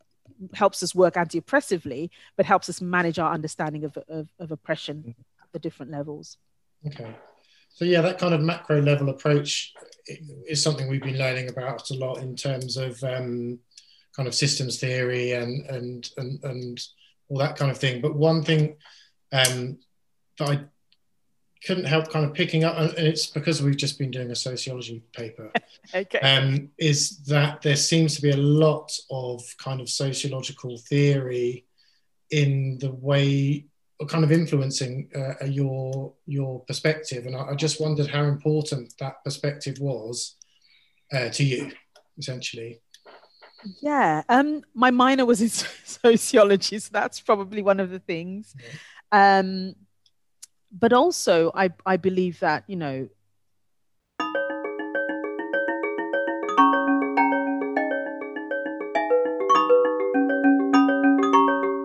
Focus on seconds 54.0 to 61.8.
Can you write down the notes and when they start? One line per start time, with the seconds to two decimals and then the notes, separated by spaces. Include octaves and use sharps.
54.20 D#4 B5 D#6
54.35 C#5
54.50 D#4
54.64 G#4
54.79 D#4
54.95 C#5
55.09 D#4
55.24 G#4
55.39 E4
55.53 C#5
55.68 E4
55.83 G#4
55.98 E4
56.13 C#5
56.27 E4
56.43 G#4
56.49 D#6
56.57 C#4 A#5 C#6
56.73 C#5
56.87 C#4
57.02 G#4
57.17 C#4 G5 A#5
57.32 C#5
57.47 C#4
57.61 G#4
57.76 D#4 D#5 G5
57.91 C#5
58.06 D#4
58.21 G#4
58.36 D#4
58.51 C#5
58.66 D#4
58.81 G#4
58.95 D#4 E5 G#5
59.10 B4
59.25 D#4
59.40 G4
59.50 C#6
59.55 D#4 B5 D#6
59.69 B4
59.85 D#4
60.00 G4
60.14 C#4
60.29 C#5
60.44 C#4
60.59 G4
60.73 C#4 B5 D#6
60.88 C#5
61.03 C#4
61.18 G4 D#6
61.33 G4 A#5 C#6
61.48 C#5
61.63 G4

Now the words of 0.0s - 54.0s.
helps us work anti-oppressively, but helps us manage our understanding of, of, of oppression at the different levels. Okay. So yeah, that kind of macro level approach is something we've been learning about a lot in terms of um, kind of systems theory and and and, and all that kind of thing. But one thing um, that I couldn't help kind of picking up, and it's because we've just been doing a sociology paper, okay. um, is that there seems to be a lot of kind of sociological theory in the way kind of influencing uh, your your perspective and I, I, just wondered how important that perspective was uh, to you essentially yeah, um, my minor was in sociology, so that's probably one of the things. Um, but also, I I believe that you know,